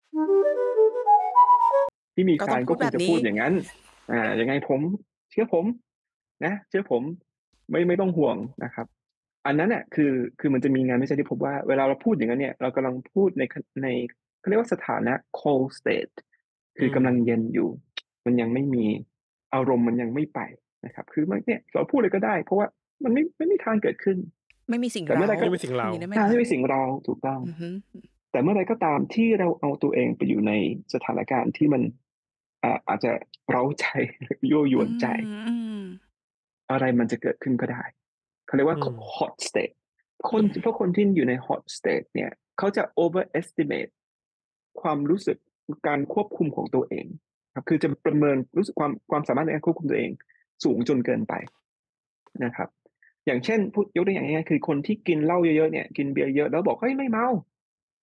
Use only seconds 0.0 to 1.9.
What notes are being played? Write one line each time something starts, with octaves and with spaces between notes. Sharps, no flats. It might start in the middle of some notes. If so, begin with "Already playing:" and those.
D#4
G4
D5
B4
A4
B4
G#5
F#5
B5
B5
A#5
C#5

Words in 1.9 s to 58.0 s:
ที่มีแฟนก็ก็ต้องพูดแบบนี้คงจะพูดอย่างนั้นอ่ายังไงผมเชื่อผมนะเชื่อผมไม่ไม่ต้องห่วงนะครับอันนั้นน่ะคือคือมันจะมีงานวิจัยที่พบว่าเวลาเราพูดอย่างนั้นเนี่ย เรากำลังพูดในใน เขาเรียกว่าสถานะ cold state คือมกำลังเย็นอยู่มันยังไม่มีอารมณ์มันยังไม่ไปนะครับ คือมันเนี่ยเราพูดเลยก็ได้ เพราะว่ามันไม่ไม่มีทางเกิดขึ้นไม่มีสิ่งแต่เมื่อไหร่ก็ไม่มีสิ่งเราอย่ได้ไหมถ้าไม่มีสิ่งเราถูกต้องอือฮึแต่เมื่อไรก็ตามที่เราเอาตัวเองไปอยู่ในสถานการณ์ที่มันอ่าอาจจะเร้าใจหรือยั่วยวนใจอืมอะไรมันจะเกิดขึ้นก็ได้ เขาเรียกว่าอืม hot state คนเพราะคนที่อยู่ใน hot state เนี่ย เขาจะ overestimate ความรู้สึกการควบคุมของตัวเองครับคือจะประเมินรู้สึกความความสามารถในการควบคุมตัวเองสูงจนเกินไปนะครับอย่างเช่นพูดยกตัวอย่างง่ายๆคือคนที่กินเหล้าเยอะๆเนี่ยกินเบียร์เยอะแล้วบอกเฮ้ยไม่เมา